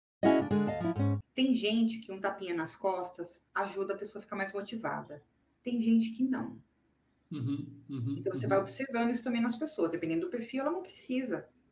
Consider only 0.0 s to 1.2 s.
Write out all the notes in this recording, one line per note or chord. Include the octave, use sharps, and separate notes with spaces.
C#4 D4 E4 F#4 G#4 D#5
C#3 D4
D3 G#3 D4 G#4
D2 D#5 F5 A5
F3 E4
G#2 C#4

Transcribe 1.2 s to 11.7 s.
Tem gente que um tapinha nas costas ajuda a pessoa a ficar mais motivada. Tem gente que não. Uhum, uhum, então você uhum. vai observando isso também nas pessoas. Dependendo do perfil, ela não precisa.